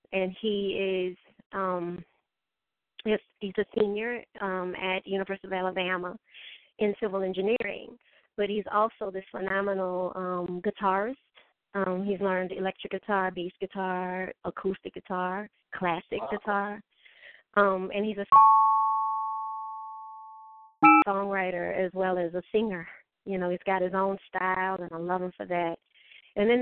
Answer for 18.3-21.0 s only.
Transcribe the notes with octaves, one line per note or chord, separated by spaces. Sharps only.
A5 C#6
D#4 G#5 E6 D7 E7